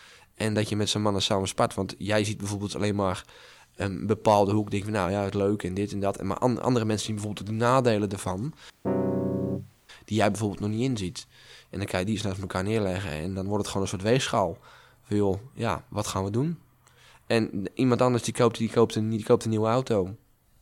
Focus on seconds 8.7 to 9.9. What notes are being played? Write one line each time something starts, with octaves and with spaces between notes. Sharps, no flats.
G2 C3 F#3